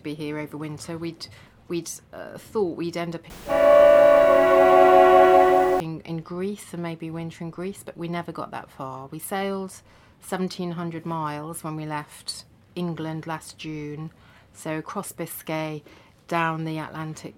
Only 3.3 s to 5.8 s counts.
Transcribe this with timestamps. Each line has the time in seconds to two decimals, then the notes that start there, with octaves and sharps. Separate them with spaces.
3.50 E3 C#4 D5
4.23 F#4